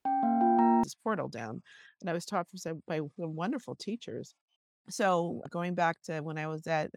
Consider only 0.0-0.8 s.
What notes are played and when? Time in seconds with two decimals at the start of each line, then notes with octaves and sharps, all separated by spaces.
0.05 C#4 G5
0.23 A#3 F5
0.41 F4 G5
0.59 A#3 A#5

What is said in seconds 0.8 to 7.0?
this portal down? And I was taught from some by some wonderful teachers. So going back to when I was at